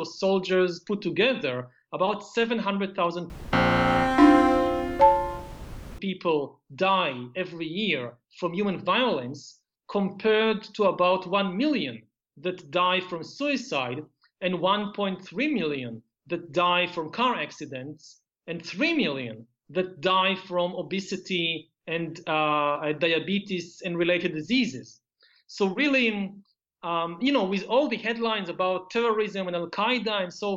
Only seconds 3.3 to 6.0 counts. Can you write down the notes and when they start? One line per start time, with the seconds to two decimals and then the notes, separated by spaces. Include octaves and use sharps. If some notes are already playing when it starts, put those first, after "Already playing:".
3.53 A#1 C4
4.18 D4 D#4 F4
4.99 C#5 A5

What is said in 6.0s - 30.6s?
people die every year from human violence, compared to about 1 million that die from suicide and 1.3 million that die from car accidents and 3 million that die from obesity and uh, diabetes and related diseases. So really, um, you know, with all the headlines about terrorism and Al Qaeda and so